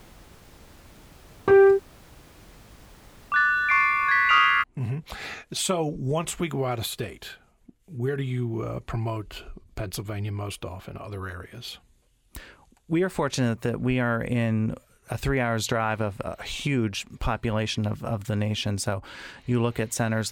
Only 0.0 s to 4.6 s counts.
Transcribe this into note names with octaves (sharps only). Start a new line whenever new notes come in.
G4
D6 F#6 A6
C#6 C7 D7
G#6 B6
C#6 D#6 F6 B6 D7 F7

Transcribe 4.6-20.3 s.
Mm-hmm. So once we go out of state, where do you uh, promote Pennsylvania most often? Other areas? We are fortunate that we are in a three hours drive of a huge population of, of the nation. So you look at centers